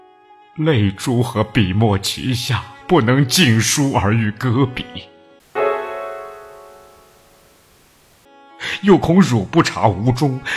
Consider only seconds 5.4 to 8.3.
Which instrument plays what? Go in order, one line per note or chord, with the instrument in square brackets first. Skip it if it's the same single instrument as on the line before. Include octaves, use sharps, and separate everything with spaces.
[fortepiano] F#4 G#4 A4 C5 C#5 E5